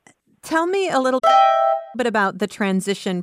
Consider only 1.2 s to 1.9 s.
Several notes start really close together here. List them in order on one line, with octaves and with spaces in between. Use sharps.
E5 G5 D#5